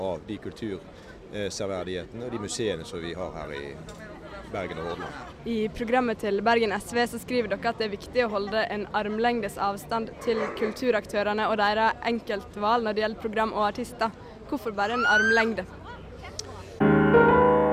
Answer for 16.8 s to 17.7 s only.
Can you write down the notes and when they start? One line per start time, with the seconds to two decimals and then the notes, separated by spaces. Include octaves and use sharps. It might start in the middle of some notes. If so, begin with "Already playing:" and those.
Already playing: D#2 D#3 G#3 C#4
17.14 A#4
17.28 B4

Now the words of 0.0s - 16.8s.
av de kulturserverdighetene og de museene som vi har her i Bergen og Hordaland. I programmet til Bergen SV så skriver dere at det er viktig å holde en armlengdes avstand til kulturaktørene og deres enkeltvalg når det gjelder program og artister. Hvorfor bare en armlengde?